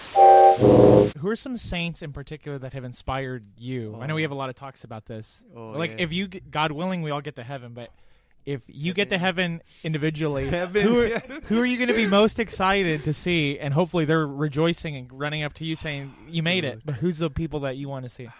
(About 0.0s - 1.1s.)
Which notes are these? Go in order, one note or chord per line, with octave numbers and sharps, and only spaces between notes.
F#4 A#4 C5 C#5 D#5 G5
A#1 E2 G#2 B2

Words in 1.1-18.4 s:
Who are some saints in particular that have inspired you? I know we have a lot of talks about this. Oh, like, yeah. if you, g- God willing, we all get to heaven, but if you get to heaven individually, Heaven, who are, yeah. who are you going to be most excited to see? And hopefully, they're rejoicing and running up to you saying, "You made it." But who's the people that you want to see?